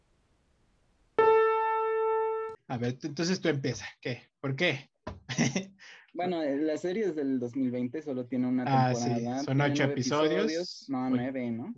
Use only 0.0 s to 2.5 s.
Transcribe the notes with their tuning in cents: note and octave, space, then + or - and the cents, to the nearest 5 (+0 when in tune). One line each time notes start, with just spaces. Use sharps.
A4 +10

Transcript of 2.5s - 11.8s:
A ver, entonces tú empieza. ¿Qué? ¿Por qué? Bueno, la serie es del 2020, solo tiene una Ah, temporada. sí, son ocho nueve episodios. No, nueve, ¿no?